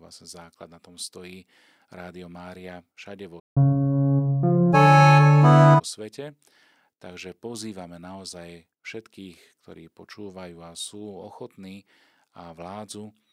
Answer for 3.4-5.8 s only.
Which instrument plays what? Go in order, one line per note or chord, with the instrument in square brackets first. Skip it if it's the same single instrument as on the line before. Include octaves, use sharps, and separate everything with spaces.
[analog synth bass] C#3
F3
[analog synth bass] D3 [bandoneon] A4 C#5 G#5
[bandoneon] B3 E4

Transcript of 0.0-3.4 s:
vlastne základ, na tom stojí Rádio Mária všade vo